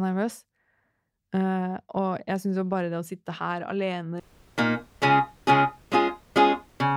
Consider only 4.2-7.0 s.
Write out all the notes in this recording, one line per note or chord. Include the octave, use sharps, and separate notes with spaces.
A#2 A#3 D#4
C#3 G#3 C#4 F4 G#4
C#3 G#3 C#4 F4 G#4
G#3 C#4 F4 G#4
G#3 C#4 F4 G#4
C#3